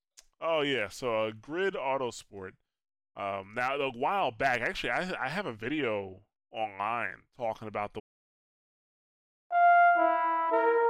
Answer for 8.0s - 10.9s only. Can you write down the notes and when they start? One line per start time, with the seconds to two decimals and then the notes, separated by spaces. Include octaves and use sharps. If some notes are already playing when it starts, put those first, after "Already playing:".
9.51 F5
9.96 E4
10.51 A#4